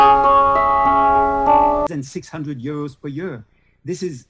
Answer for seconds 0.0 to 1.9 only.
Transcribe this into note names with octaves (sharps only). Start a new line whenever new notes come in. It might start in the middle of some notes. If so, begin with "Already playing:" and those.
Already playing: C#4 G#4
C#5
E5
C#4
G#4
D4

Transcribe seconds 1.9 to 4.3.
than 600 euros per year. This is